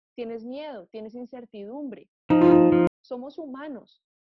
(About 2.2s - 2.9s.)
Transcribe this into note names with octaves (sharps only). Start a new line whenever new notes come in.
F3 D#4
F4
D#4
F3